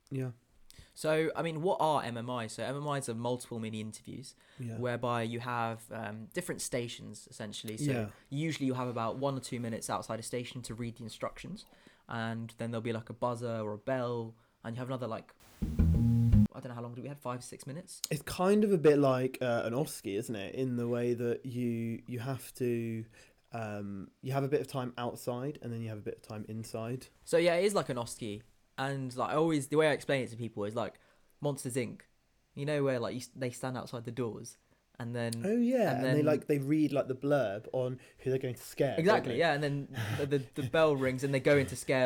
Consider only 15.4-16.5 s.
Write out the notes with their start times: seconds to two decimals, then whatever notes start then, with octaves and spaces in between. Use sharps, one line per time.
15.62 D#2
15.79 E2
15.94 A#2
16.32 G#2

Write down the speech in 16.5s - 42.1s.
I don't know how long do we had five six minutes. It's kind of a bit like uh, an OSCE, isn't it? In the way that you you have to um, you have a bit of time outside and then you have a bit of time inside. So yeah, it is like an OSCE, and like I always the way I explain it to people is like Monsters Inc. You know where like you, they stand outside the doors, and then Oh yeah, And and, they like they read like the blurb on who they're going to scare. exactly yeah, and then the, the the bell rings and they go in to scare